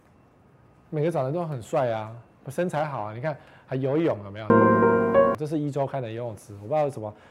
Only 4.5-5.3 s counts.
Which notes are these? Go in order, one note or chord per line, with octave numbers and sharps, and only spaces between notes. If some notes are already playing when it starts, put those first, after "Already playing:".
Already playing: A1 A2 F#3 A#3 A#4 C5
C5
A#4
C#5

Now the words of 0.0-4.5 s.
每个长得都很帅啊，身材好啊，你看还游泳有没有？